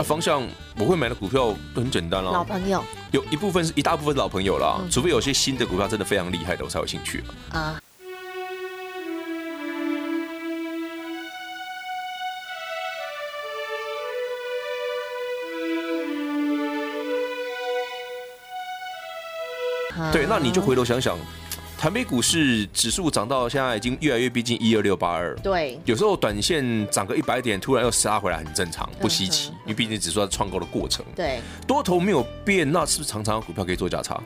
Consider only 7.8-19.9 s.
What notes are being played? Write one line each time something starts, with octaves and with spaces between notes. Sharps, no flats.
F#4
F#4
E4
D4
E4
F#5
F#5
E5
D5
A4
B4
D5
B4
E4
D4
A4
B4
F#5
F#5
E5
B4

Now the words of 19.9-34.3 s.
Uh huh、对，那你就回头想想。台北股市指数涨到现在已经越来越逼近一二六八二。对，有时候短线涨个一百点，突然又杀回来，很正常，不稀奇。因为毕竟指数在创高的过程。对，多头没有变，那是不是常常股票可以做价差？